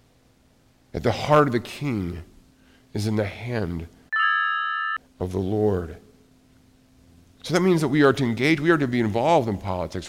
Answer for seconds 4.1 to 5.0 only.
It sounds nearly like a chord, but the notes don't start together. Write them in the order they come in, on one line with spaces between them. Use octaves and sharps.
A6 E6 D#6 G#6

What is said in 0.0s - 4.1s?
that the heart of the king is in the hand